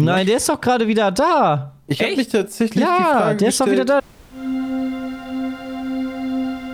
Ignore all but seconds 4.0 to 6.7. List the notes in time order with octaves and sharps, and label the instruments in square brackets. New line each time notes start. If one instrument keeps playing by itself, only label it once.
[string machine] C4 F5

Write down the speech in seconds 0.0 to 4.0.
Nein, der ist doch gerade wieder da. Ich habe mich tatsächlich die Ja, Frage der ist doch wieder da.